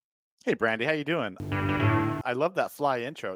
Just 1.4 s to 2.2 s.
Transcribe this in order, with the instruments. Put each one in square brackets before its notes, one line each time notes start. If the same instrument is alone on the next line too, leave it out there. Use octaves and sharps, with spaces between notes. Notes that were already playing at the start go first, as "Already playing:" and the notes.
Already playing: [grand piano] G1
[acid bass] G2
G2
A2